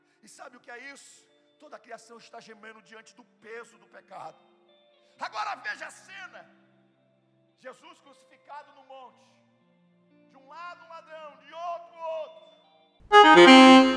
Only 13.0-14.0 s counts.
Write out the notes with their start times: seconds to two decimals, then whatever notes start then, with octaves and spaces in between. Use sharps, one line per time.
13.12 G#4
13.24 D#4
13.35 F3
13.47 C4